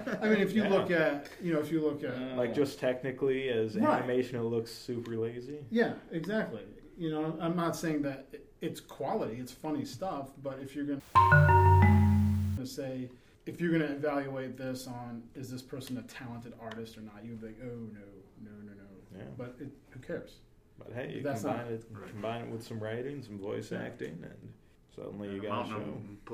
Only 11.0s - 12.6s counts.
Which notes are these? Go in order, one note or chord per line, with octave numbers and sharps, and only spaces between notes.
F#2 C6
D3
F#2
F#2
G#3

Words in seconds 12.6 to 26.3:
to say, if you're going to evaluate this on is this person a talented artist or not, you'd be like, oh no, no, no, no. Yeah. But it, who cares? But hey, you That's combine not- it Right. combine it with some writing, some voice Yeah. acting, and suddenly you And a got a mountain show.